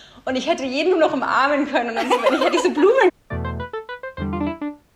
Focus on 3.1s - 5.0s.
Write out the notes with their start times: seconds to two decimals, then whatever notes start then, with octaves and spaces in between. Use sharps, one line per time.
3.30 E2 B2 A3 D5
3.45 C5
3.60 B4
3.73 A4
3.89 B4
4.03 C5
4.17 E2 D3 G3 C5
4.33 F4
4.40 D4
4.46 E4
4.61 D4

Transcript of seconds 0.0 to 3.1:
und ich hätte jeden nur noch umarmen können und dann wenn ich hätte diese Blumen